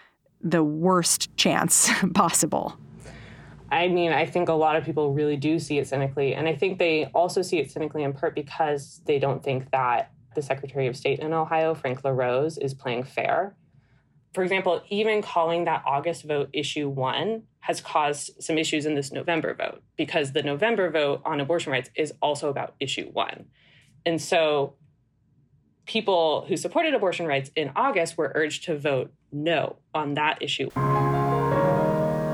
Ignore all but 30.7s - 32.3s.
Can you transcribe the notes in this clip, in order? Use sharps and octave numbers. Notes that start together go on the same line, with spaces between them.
C#2 C#3 F3 C6
G#5
F5
A#4
D#2 D#3 G3 A#3 C#5
D#5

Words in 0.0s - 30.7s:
the worst chance possible. I mean, I think a lot of people really do see it cynically. And I think they also see it cynically in part because they don't think that the Secretary of State in Ohio, Frank LaRose, is playing fair. For example, even calling that August vote issue one has caused some issues in this November vote because the November vote on abortion rights is also about issue one. And so people who supported abortion rights in August were urged to vote no on that issue